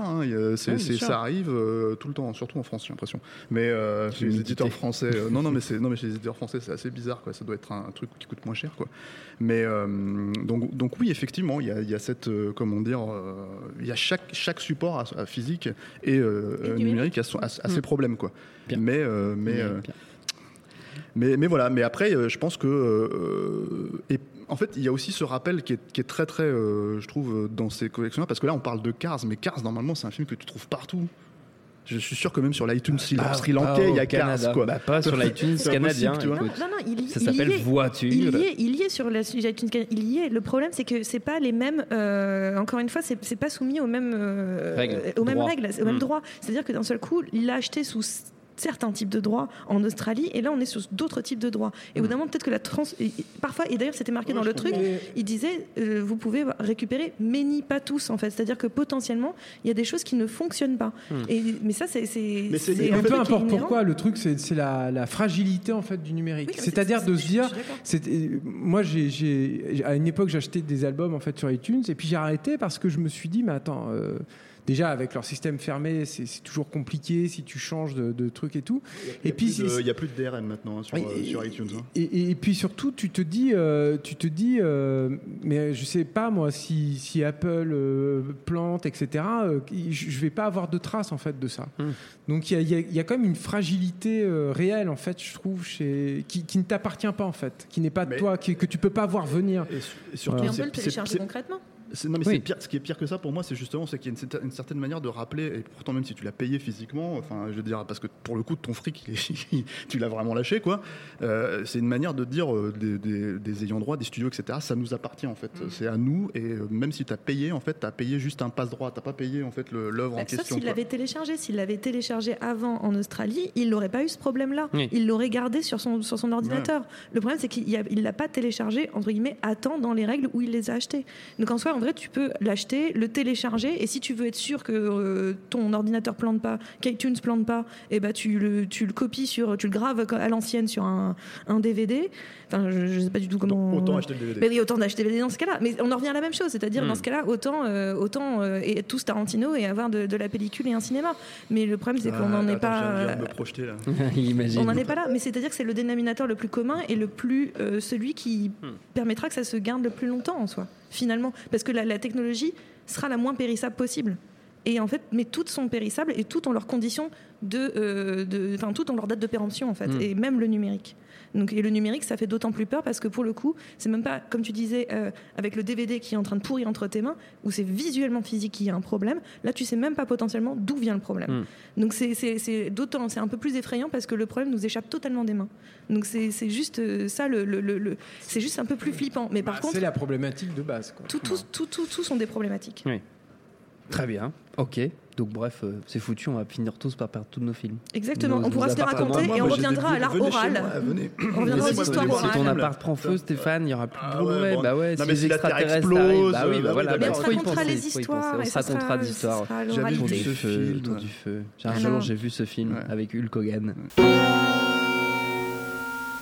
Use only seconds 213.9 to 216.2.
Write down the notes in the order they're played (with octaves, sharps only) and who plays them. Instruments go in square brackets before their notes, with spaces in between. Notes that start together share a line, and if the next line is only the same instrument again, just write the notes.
[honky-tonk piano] B2 F#3 [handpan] B3 C4 [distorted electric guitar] A#4